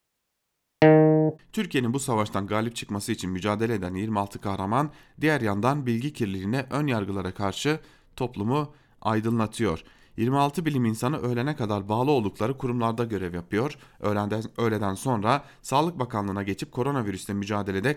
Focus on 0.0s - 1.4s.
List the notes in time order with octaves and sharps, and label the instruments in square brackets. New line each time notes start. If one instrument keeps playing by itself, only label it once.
[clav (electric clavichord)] D#3